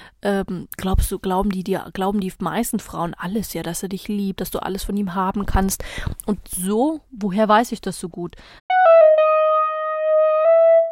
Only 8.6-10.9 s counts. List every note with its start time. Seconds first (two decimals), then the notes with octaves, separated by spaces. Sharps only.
8.70 F#5
8.86 E5
9.01 D#5
9.18 D#5
10.45 E5